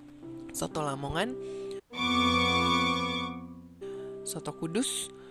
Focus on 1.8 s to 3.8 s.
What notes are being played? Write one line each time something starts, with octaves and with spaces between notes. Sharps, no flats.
F2 B3 C#6 D6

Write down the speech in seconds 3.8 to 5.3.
soto Kudus,